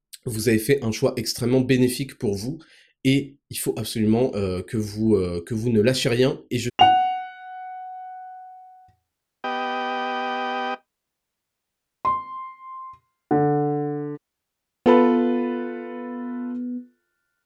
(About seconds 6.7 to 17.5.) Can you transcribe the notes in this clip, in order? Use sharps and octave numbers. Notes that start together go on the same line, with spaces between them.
F#5 F7
B3 G4 D#5 G5
C6
D3
B3 F4 A4 B4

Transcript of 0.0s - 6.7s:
vous avez fait un choix extrêmement bénéfique pour vous et il faut absolument euh, que, vous, euh, que vous ne lâchez rien et je